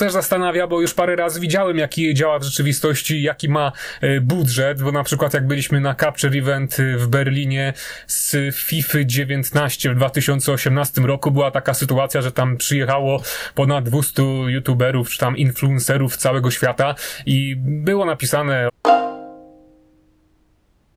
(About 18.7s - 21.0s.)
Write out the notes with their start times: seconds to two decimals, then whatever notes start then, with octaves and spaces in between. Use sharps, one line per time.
18.85 D#3 C4 F5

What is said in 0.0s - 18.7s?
też zastanawia, bo już parę razy widziałem, jaki działa w rzeczywistości, jaki ma e, budżet, bo na przykład jak byliśmy na Capture Event e, w Berlinie z FIFA 19 w 2018 roku, była taka sytuacja, że tam przyjechało ponad 200 youtuberów, czy tam influencerów całego świata i było napisane